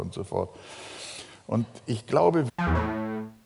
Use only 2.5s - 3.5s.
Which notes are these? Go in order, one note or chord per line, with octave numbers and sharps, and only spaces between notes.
F3
E2
A2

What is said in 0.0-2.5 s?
und so fort. Und ich glaube,